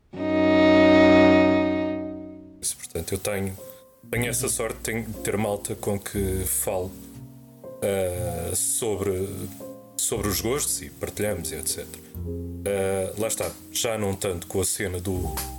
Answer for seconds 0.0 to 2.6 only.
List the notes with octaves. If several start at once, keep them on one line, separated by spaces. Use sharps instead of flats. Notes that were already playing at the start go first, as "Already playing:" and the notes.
F#2 D#4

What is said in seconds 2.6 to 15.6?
isso. Portanto, eu tenho, tenho essa sorte de ter malta com que falo uh, sobre, sobre os gostos e partilhamos e etc. lá está, já não tanto com a cena do